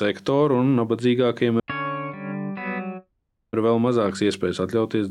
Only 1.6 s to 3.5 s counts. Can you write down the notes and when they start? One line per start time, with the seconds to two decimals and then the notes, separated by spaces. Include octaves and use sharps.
1.70 D3 C#4 C#5
2.13 G3
2.57 F#3 B3 B4